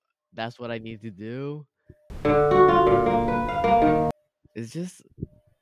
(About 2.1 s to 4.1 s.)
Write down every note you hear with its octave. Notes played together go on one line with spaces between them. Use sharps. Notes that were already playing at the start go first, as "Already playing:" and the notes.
D3
F#4
F4
A#2
A#3
B4
F5
A#3
D#3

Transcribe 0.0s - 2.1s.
that's what I need to do.